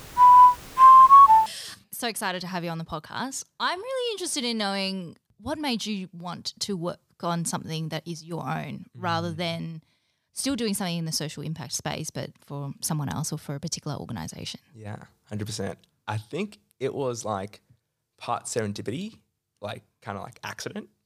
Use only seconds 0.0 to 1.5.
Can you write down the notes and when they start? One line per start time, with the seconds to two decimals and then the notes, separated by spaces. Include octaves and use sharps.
0.18 B5
0.78 C6
1.09 C#6
1.28 A5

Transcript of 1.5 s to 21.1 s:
so excited to have you on the podcast. I'm really interested in knowing what made you want to work on something that is your own rather mm. than still doing something in the social impact space, but for someone else or for a particular organization. Yeah, hundred percent. I think it was like part serendipity, like kind of like accident,